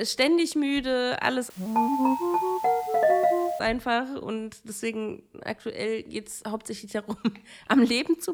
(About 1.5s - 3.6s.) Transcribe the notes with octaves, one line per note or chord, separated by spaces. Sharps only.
F#3
A3
A#3 A5
C#4
C4
A#5
F4
A5
F#4
A#4 F#5
A4
F5
D#5
F#4 F5
F5
F4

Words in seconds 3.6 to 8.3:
einfach. Und deswegen aktuell geht es hauptsächlich darum, am Leben zu